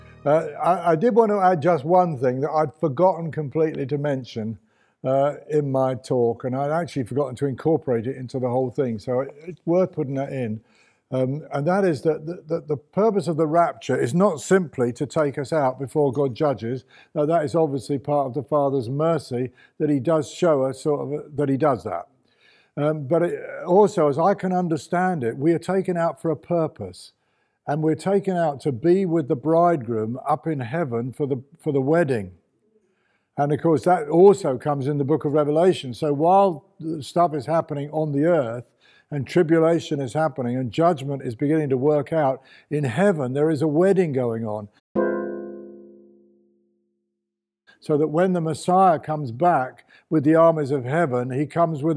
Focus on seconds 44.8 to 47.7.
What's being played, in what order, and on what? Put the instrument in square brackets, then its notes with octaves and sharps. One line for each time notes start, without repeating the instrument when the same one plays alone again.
[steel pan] G#3 C4 E4 F4 B4 C5